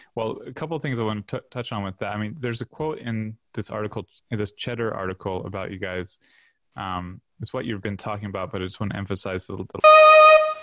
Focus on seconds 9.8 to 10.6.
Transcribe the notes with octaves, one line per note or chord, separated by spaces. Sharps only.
D#5